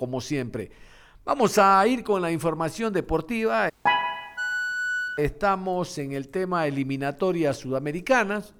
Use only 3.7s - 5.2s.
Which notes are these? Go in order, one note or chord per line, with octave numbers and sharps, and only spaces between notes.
G#5 B5
F#6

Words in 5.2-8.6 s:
Estamos en el tema eliminatorias sudamericanas.